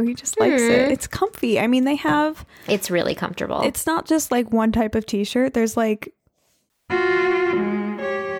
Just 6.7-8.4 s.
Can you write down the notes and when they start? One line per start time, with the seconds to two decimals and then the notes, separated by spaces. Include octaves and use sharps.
6.90 F4 F#4
7.57 G#3
8.01 G4 C#5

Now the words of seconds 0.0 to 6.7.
He just likes it. It's comfy. I mean, they have. It's really comfortable. It's not just like one type of t-shirt. There's like